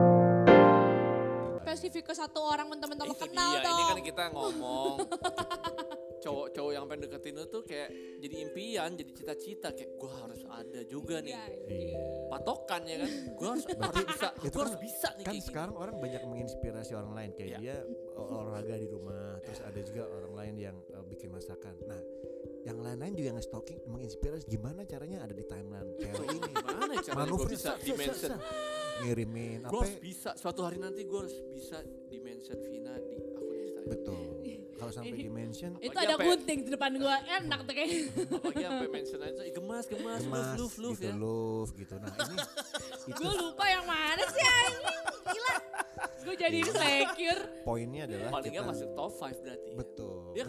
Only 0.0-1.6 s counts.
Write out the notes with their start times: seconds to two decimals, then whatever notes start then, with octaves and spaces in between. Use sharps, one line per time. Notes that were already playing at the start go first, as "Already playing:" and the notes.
Already playing: A#2 F3
0.47 G3 A#3 D4 F4 C5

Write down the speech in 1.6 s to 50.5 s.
spesifik ke satu orang temen-temen lo itu kenal dia, dong. ini kan kita ngomong. Cowok-cowok yang pengen deketin lu tuh kayak jadi impian, jadi cita-cita kayak gua harus ada juga nih. Iya, Iya. Patokan ya kan? Gua harus harus bisa, itu gua harus kan- bisa nih kan sekarang orang banyak menginspirasi orang lain kayak Iya. dia olahraga di rumah terus ada juga orang lain yang uh, bikin masakan nah yang lain-lain juga nge-stalking menginspirasi gimana caranya ada di timeline cewek ini Gimana ya manuver bisa dimension? ngirimin Gue apa bisa, suatu hari nanti gue harus bisa dimension Vina di. Betul kalau sampai dimension Itu Apalagi ada gunting di depan gue, enak tuh kayaknya. Apalagi sampai mention aja, "Ih, gemas, gemas, gemas love, love gitu ya. love gitu nah ini itu gue lupa yang mana sih anjing, gila. Gue jadi insecure. poinnya adalah Paling kita masuk top 5 berarti. ya. betul Iya nggak?